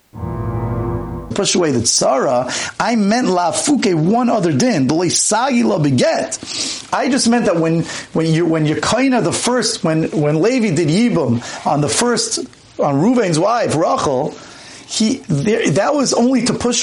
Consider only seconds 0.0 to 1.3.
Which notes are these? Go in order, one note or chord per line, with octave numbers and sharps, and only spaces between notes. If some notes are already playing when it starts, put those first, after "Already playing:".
G#1 E2 A#2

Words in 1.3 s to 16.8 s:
push away the tzara? I meant la fuke one other din, the sagila beget. I just meant that when when you when you're kind of the first when when Levi did yibum on the first on Reuben's wife Rachel he there, that was only to push